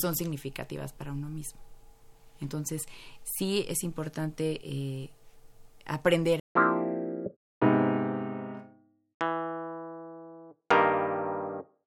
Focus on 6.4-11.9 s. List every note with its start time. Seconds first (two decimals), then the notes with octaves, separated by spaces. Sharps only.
6.55 F3 A#3 C4 D4 E4 G4
7.61 G#2 C3 B3 D#4
9.21 E3
10.70 G2 D#3 G3 A#3 A#4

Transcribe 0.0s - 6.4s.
son significativas para uno mismo. Entonces, sí es importante eh, aprender